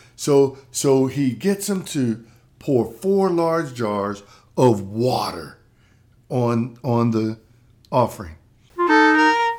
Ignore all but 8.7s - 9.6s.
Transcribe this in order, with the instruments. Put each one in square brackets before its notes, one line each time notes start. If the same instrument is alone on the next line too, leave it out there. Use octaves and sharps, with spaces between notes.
[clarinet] F4
[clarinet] D#4 [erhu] A4
[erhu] A#4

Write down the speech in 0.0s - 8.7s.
So so he gets them to pour four large jars of water on on the offering.